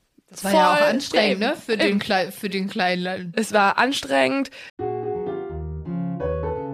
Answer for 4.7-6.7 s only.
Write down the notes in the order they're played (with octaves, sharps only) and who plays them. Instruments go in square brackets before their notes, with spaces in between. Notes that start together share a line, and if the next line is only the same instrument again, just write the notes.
[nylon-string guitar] A#2 [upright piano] F#4 G#4
[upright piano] F#4 G#4
[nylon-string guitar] F#3 B3
[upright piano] F4 G4
[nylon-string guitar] D#2
C#3 F3
[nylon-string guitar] D#2 [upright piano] B4 C#5
[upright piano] A4 B4
[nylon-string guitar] C#3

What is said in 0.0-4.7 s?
Das war ja auch anstrengend, ne? Für den, Klei für den kleinen. Es war anstrengend.